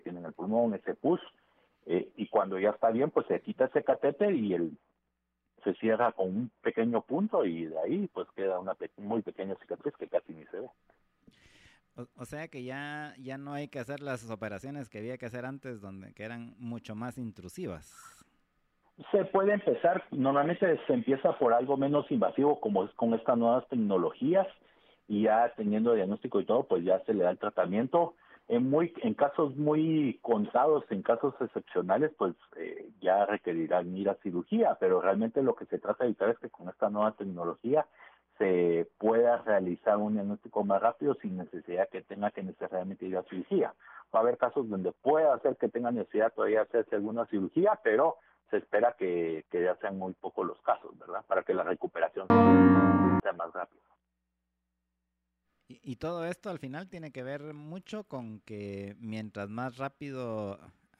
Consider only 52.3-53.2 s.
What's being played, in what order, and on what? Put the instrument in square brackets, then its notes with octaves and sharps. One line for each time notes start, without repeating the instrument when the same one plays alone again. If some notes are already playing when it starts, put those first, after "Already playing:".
Already playing: [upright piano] G2 [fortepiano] A#3
[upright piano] F#3 C#4
G2
F#3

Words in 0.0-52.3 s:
tiene en el pulmón, ese pus, eh, y cuando ya está bien pues se quita ese catéter y el se cierra con un pequeño punto y de ahí pues queda una muy pequeña cicatriz que casi ni se ve. O, sea que ya, ya no hay que hacer las operaciones que había que hacer antes, donde que eran mucho más intrusivas. Se puede empezar, normalmente se empieza por algo menos invasivo, como es con estas nuevas tecnologías, y ya teniendo diagnóstico y todo, pues ya se le da el tratamiento en muy en casos muy contados, en casos excepcionales, pues eh, ya requerirán ir a cirugía, pero realmente lo que se trata de evitar es que con esta nueva tecnología se pueda realizar un diagnóstico más rápido sin necesidad que tenga que necesariamente ir a cirugía. Va a haber casos donde pueda ser que tenga necesidad todavía hacerse alguna cirugía, pero se espera que, que ya sean muy pocos los casos, ¿verdad? Para que la recuperación